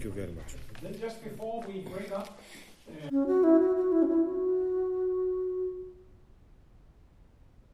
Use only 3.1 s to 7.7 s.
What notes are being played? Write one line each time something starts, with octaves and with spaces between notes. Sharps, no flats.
C#4
F#4
E4
F#4
F#4
E4
C#4
E4
F#4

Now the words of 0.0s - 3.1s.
you very much. Then just before we break up, uh,